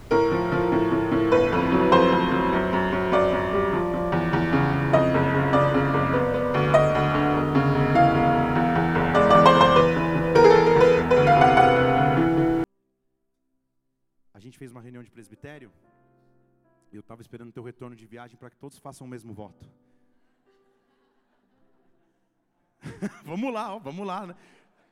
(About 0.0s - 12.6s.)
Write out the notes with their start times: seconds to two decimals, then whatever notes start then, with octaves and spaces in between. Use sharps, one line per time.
0.11 A2 A#4
0.31 F3
0.52 F3
0.72 A2
0.91 A2
1.12 A2
1.32 G1 B4
1.52 F2
1.72 F#3
1.92 F2 C5
2.12 F2
2.32 F#3
2.53 F#2
2.73 F#2
2.92 F#2
3.12 F#2 D5
3.32 F#2
3.53 G3
3.73 F3
3.93 F3
4.12 E2
4.33 E2
4.53 C#3
4.73 C#3
4.93 F2 D#5
5.14 F#1
5.34 C#3
5.53 C#3 D5
5.74 C#3
5.93 F#1
6.13 B3
6.34 B3
6.54 D2
6.74 D2 D#5
6.95 D2
7.14 D3
7.34 E1
7.55 C#3
7.74 E1
7.94 E3 F5
8.14 E1
8.35 E1
8.55 E2
8.75 E2
8.95 F#1
9.15 G#3 D5
9.30 E2 D5
9.46 C5
9.55 F#1
9.61 C5
9.76 E2 B4
9.96 E3
10.15 E3
10.35 E2 A#4
10.44 G#4
10.50 A4
10.55 E2
10.66 A#4
10.76 E2 B4
10.96 E1
11.11 B4
11.16 D2
11.27 F5
11.36 C3 F#5
11.56 C3 F#5
11.76 C3
11.96 D2
12.17 E3
12.37 E3